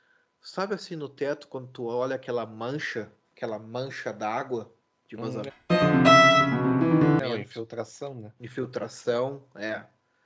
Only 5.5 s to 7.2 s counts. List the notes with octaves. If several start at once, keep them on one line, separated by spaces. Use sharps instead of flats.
F3 D#5
D3
C3
C#3 E5
C#3
B2
C3
E3
D#3
D3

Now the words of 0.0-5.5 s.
Sabe assim no teto, quando tu olha aquela mancha, aquela mancha d'água de vazamento?